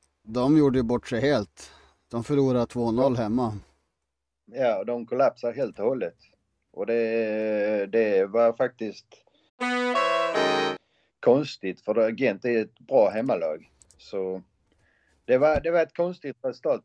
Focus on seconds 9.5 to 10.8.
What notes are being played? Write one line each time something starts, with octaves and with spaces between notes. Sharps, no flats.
B3
E3 C5 C#5 E5
F#2 D#3 G#3 A4 D#5 G5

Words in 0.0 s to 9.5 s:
de gjorde ju bort sig helt. De förlorade 2-0 hemma. Ja, de kollapsade helt och hållet. Och det, det var faktiskt